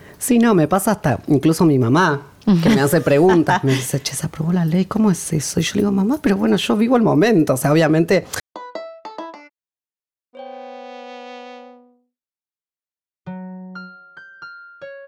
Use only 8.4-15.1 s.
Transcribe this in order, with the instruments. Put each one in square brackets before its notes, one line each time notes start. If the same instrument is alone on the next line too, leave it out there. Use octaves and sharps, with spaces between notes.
[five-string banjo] B4
E5
A4
E4
D4
[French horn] B3 [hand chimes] C5 C#5 G5
[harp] F#3
F6
G6
F6
C#5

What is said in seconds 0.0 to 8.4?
Sí, no, me pasa hasta incluso mi mamá, que me hace preguntas. Me dice, che, se aprobó la ley, ¿cómo es eso? Y yo le digo, mamá, pero bueno, yo vivo el momento. O sea, obviamente